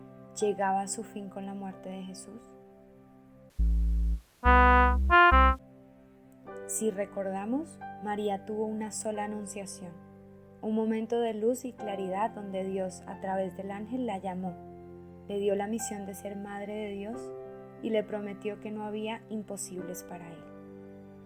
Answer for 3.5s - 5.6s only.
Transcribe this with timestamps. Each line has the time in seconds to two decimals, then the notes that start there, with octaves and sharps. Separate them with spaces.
3.59 A1
4.45 C2 B3
5.11 F4
5.32 C2 C4